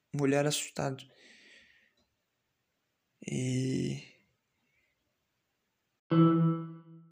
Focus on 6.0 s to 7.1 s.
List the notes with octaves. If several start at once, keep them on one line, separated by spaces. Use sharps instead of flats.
E3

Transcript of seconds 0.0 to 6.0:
olhar assustado. E.